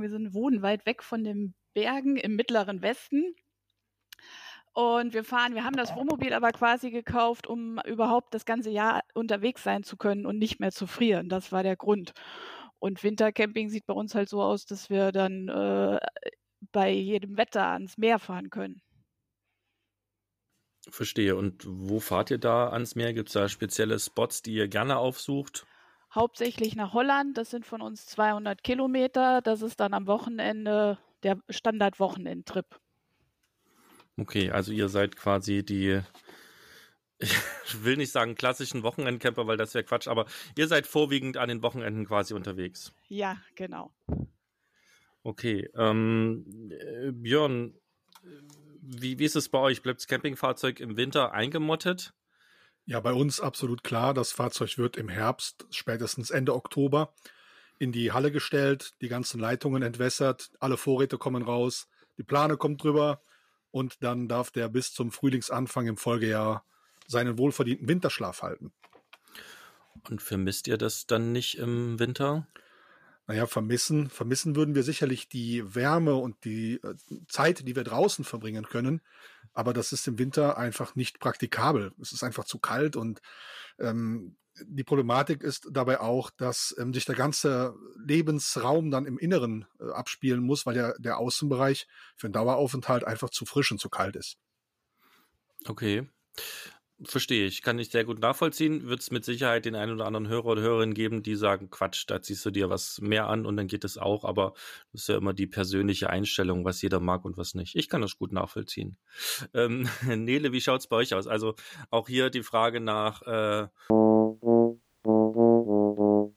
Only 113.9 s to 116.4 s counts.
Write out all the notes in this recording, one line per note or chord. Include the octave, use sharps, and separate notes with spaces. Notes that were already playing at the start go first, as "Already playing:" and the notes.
Already playing: A2
A#2
A2
A#2
G#2
G#2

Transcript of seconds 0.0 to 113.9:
Wir sind, wohnen weit weg von den Bergen im mittleren Westen. Und wir fahren, wir haben das Wohnmobil aber quasi gekauft, um überhaupt das ganze Jahr unterwegs sein zu können und nicht mehr zu frieren. Das war der Grund. Und Wintercamping sieht bei uns halt so aus, dass wir dann äh, bei jedem Wetter ans Meer fahren können. Verstehe. Und wo fahrt ihr da ans Meer? Gibt es da spezielle Spots, die ihr gerne aufsucht? Hauptsächlich nach Holland. Das sind von uns 200 Kilometer. Das ist dann am Wochenende der Standard-Wochenendtrip. Okay, also ihr seid quasi die, ich will nicht sagen klassischen Wochenendcamper, weil das wäre Quatsch, aber ihr seid vorwiegend an den Wochenenden quasi unterwegs. Ja, genau. Okay, ähm, äh, Björn, wie, wie ist es bei euch? Bleibt das Campingfahrzeug im Winter eingemottet? Ja, bei uns absolut klar. Das Fahrzeug wird im Herbst, spätestens Ende Oktober, in die Halle gestellt, die ganzen Leitungen entwässert, alle Vorräte kommen raus, die Plane kommt drüber und dann darf der bis zum Frühlingsanfang im Folgejahr seinen wohlverdienten Winterschlaf halten. Und vermisst ihr das dann nicht im Winter? Naja, vermissen, vermissen würden wir sicherlich die Wärme und die äh, Zeit, die wir draußen verbringen können. Aber das ist im Winter einfach nicht praktikabel. Es ist einfach zu kalt und ähm, die Problematik ist dabei auch, dass ähm, sich der ganze Lebensraum dann im Inneren äh, abspielen muss, weil der, der Außenbereich für einen Daueraufenthalt einfach zu frisch und zu kalt ist. Okay. Verstehe ich, kann ich sehr gut nachvollziehen. Wird es mit Sicherheit den einen oder anderen Hörer oder Hörerin geben, die sagen, Quatsch, da ziehst du dir was mehr an und dann geht es auch, aber das ist ja immer die persönliche Einstellung, was jeder mag und was nicht. Ich kann das gut nachvollziehen. Ähm, Nele, wie schaut's bei euch aus? Also auch hier die Frage nach äh,